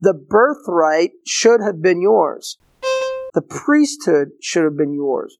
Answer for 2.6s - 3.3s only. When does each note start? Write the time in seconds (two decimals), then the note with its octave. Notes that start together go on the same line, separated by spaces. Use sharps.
2.84 C5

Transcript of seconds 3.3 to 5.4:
The priesthood should have been yours.